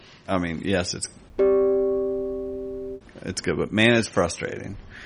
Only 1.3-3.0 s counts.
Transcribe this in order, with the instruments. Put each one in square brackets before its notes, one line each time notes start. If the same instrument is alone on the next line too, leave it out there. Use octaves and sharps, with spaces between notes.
[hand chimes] C4 G4 D5